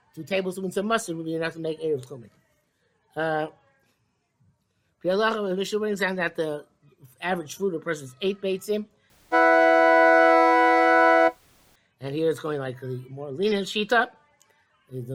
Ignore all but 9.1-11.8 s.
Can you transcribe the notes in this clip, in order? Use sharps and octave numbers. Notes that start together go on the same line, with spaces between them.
E4 B4 E5 F#5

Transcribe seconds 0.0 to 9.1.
two tablespoons of mustard would be enough to make erev chumin. Uh, Mishnah brings down that the average food a person is eight beitzim,